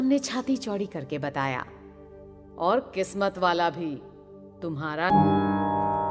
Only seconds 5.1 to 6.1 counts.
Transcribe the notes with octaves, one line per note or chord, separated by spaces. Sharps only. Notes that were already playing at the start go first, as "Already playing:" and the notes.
Already playing: G2 D#3 G#5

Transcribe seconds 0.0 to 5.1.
ने छाती चौड़ी करके बताया, और किस्मत वाला भी, तुम्हारा